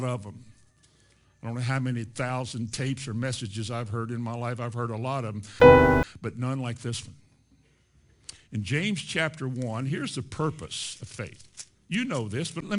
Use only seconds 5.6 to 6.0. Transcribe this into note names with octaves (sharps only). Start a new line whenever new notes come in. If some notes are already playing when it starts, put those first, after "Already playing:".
E2 C3 D#3 B4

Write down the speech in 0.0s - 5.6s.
of them. I don't know how many thousand tapes or messages I've heard in my life. I've heard a lot of them,